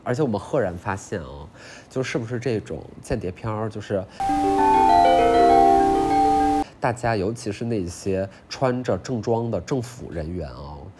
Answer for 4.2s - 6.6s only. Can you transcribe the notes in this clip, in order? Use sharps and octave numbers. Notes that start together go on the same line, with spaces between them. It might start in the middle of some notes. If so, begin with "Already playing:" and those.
Already playing: G5
D4
G4
C4 A5
E4 A4 G5
C4 F5
E4 A4 C5
C4 A#4
E4 G4 F5
C4 G5
E4 G4
D4
A4
D4 G5
A4
D4